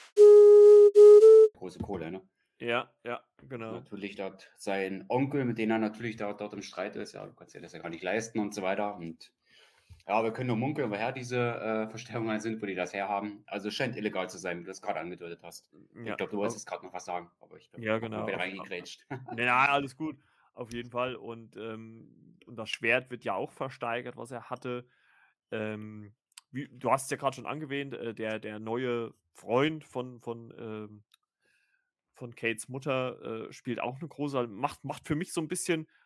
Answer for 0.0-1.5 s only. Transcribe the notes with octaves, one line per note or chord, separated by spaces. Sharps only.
G#4
G#4
A4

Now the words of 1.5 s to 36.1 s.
große Kohle, ne? Ja, ja, genau. Natürlich dort sein Onkel, mit dem er natürlich da, dort im Streit ist, ja, du kannst dir das ja gar nicht leisten und so weiter. Und ja, wir können nur munkeln, woher diese äh, Verstärkungen sind, wo die das herhaben. Also es scheint illegal zu sein, wie du das gerade angedeutet hast. Ja, ich glaube, du wolltest gerade noch was sagen, aber ich glaube, ja, genau. reingegrätscht. Ja, alles gut. Auf jeden Fall. Und, ähm, und das Schwert wird ja auch versteigert, was er hatte. Ähm, wie, du hast es ja gerade schon angewähnt, äh, der, der neue Freund von, von, ähm, von Kates Mutter äh, spielt auch eine große, macht, macht für mich so ein bisschen,